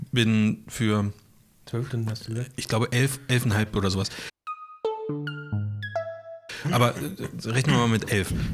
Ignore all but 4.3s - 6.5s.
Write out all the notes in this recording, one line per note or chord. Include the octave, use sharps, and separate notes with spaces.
D#6
A4
D3
F6
G#2
G#6
E5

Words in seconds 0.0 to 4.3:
bin für Zwölf Stunden hast du gesagt? Ich glaube elf, elfeinhalb oder sowas.